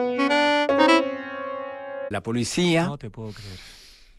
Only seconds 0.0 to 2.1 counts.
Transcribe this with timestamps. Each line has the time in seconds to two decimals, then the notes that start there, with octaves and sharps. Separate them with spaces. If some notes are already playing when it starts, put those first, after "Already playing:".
Already playing: B3
0.18 C#4
0.30 D4
0.69 C#4
0.78 C4 D#4
0.88 E4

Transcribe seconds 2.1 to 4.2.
la policía. No te puedo creer.